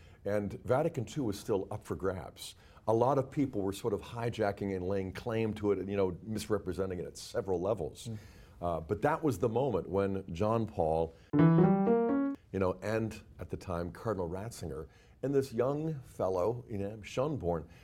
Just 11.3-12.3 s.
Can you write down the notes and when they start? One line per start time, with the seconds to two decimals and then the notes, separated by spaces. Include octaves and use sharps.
11.33 D3
11.39 E3
11.58 F#3
11.63 G3
11.87 A#3
12.09 C#4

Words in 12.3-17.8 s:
you know, and at the time Cardinal Ratzinger, and this young fellow, you know, Schönborn,